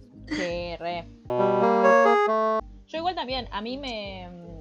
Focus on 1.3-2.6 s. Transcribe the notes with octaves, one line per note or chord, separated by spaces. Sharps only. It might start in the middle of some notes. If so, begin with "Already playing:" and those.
Already playing: B2
G3
A#3
C#5
G#4
A3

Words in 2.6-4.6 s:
Yo igual también, a mí me...